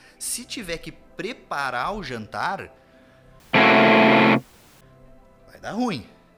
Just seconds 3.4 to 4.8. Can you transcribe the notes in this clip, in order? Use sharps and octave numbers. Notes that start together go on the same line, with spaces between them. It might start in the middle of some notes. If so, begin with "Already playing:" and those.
C3 A3 A#3 C#4 E4 F#4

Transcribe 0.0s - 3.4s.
se tiver que preparar o jantar,